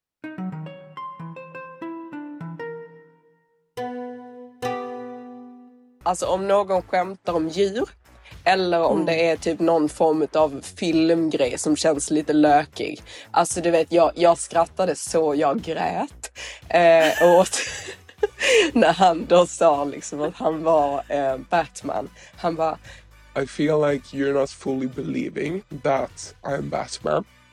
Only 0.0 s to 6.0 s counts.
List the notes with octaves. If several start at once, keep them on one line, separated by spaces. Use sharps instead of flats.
D#4
F#3
D#3
C#5
C6
E3
C5
C5
E4
D4
E3
A#4
B3
B3 G4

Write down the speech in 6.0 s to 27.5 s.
Alltså om någon skämtar om djur eller om det är typ någon form av filmgrej som känns lite lökig. Alltså du vet, jag, jag skrattade så jag grät eh, åt när han då sa liksom att han var eh, Batman. Han bara, I feel like you're not fully believing that I'm Batman.